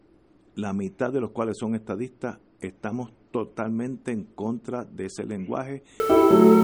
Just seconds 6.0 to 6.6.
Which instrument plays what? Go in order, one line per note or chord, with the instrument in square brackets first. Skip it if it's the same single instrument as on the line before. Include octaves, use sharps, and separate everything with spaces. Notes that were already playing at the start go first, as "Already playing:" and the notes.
Already playing: [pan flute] A4
[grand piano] E4 G4
F#3 A3